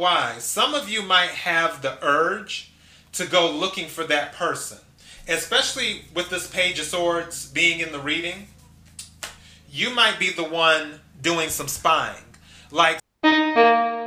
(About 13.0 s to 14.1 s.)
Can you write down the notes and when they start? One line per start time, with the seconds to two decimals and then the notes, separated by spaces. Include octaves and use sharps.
13.24 D#4
13.56 A#3